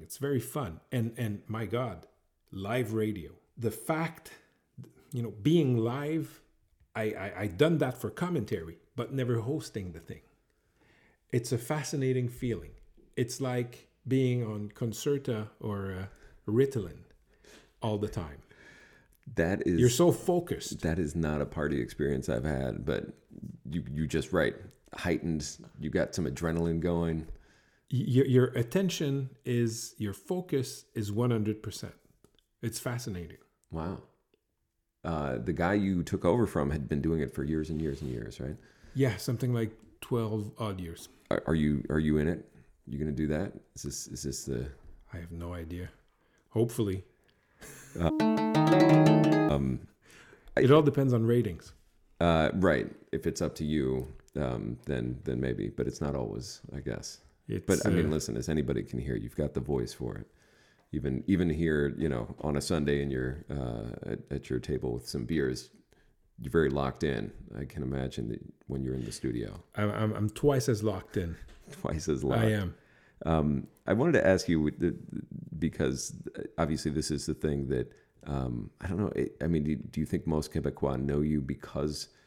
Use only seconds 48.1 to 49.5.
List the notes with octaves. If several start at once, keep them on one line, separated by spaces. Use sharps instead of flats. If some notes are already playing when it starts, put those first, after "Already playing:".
Already playing: D#4
A3
A3
D#3 D#4
F#3 E4
E4
D#3 G#4
A3 A4
D#3
G#4